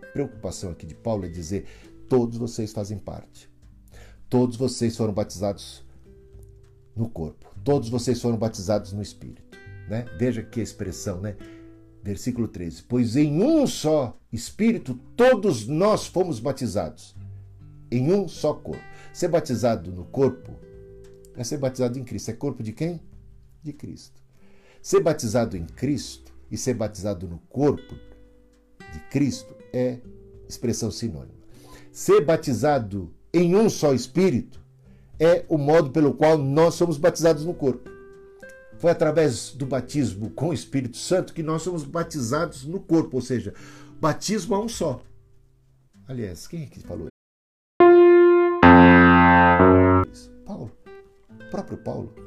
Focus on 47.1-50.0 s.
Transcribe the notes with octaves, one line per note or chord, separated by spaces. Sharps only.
F4
F2
F#2